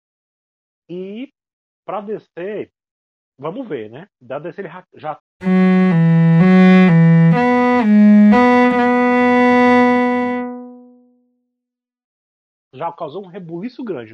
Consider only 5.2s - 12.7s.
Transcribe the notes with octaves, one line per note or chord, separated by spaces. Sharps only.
F#3
E3
F#3
E3
B3
G#3
B3
B3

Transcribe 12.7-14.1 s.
já causou um rebuliço grande,